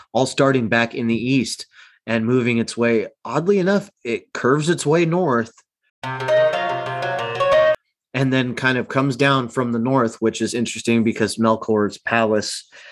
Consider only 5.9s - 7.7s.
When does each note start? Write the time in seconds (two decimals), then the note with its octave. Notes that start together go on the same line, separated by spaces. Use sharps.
6.03 C3
6.20 C3
6.28 D#4 D#5
6.37 D#3
6.53 F#3 F4 F5
6.69 C3
6.86 C3
7.02 F#3
7.19 A#2
7.35 F#3 C#5
7.52 A#2 D#4 D#5